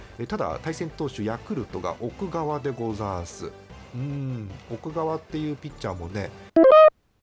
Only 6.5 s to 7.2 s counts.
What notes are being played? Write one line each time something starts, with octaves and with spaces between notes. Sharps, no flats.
E4
C5
D#5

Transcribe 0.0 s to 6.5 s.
えただ対戦投手ヤクルトが奥川でございます。うん。奥川っていうピッチャーもね